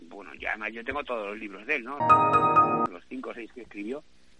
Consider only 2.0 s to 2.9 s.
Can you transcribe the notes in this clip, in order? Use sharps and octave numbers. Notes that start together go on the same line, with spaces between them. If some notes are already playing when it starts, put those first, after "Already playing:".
Already playing: A#2 D#4 A#5
D#6
D#6
D#6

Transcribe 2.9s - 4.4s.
Los cinco o seis que escribió,